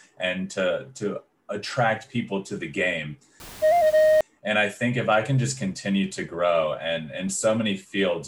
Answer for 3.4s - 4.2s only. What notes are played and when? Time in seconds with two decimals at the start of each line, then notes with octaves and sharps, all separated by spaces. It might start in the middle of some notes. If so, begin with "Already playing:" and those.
3.62 D#5
3.72 F5
3.82 D#5
3.93 D#5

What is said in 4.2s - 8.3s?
And i think if i can just continue to grow and in so many fields